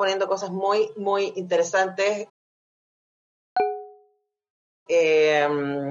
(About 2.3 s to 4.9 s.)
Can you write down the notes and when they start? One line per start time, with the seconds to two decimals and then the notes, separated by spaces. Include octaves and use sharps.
3.56 G#4 F#5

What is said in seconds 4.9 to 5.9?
Eh,